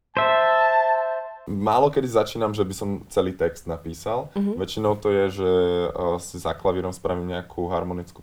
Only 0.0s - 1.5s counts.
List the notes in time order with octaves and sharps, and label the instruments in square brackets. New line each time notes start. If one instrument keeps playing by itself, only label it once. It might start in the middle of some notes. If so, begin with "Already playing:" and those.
[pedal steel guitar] C5 E5 [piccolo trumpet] A5